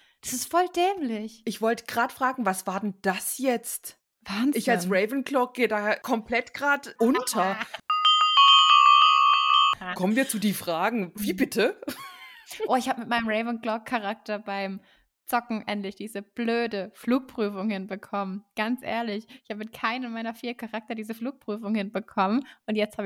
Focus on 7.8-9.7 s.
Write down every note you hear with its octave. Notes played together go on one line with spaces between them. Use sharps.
D#6
D#6 G7
D#6
C#6 F#7
G7
C#6
F#7
D6 G7
D6
D#6 F#7
D#6
D6
D6 G7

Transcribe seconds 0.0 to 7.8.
Das ist voll dämlich. Ich wollte gerade fragen, was war denn das jetzt? Wahnsinn. Ich als Ravenclaw gehe da komplett gerade unter.